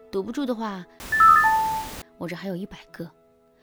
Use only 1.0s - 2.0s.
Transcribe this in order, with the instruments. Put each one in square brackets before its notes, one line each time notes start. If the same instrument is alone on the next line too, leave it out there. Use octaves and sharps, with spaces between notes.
[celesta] A6
E6
D#6
A6
A5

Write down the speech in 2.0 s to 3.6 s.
我这还有一百个。”